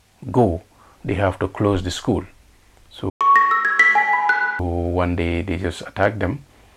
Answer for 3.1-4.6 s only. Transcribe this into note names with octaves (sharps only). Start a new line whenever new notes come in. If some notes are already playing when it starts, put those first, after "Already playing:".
C#6
A#6
E6
G#6
B6
G#5
B5
F#6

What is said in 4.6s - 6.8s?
one day they just attacked them